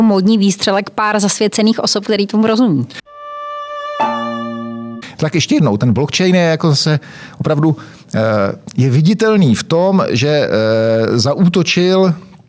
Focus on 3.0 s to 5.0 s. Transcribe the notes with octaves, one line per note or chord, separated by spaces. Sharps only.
D5
A#2 A5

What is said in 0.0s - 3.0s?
módní výstřelek pár zasvěcených osob, který tomu rozumí.